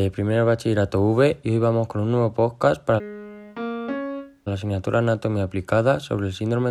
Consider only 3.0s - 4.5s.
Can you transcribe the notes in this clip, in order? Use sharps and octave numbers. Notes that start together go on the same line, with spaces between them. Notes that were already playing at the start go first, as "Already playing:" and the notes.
Already playing: G#3
A#3
C#4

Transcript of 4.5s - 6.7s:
la asignatura Anatomía Aplicada sobre el síndrome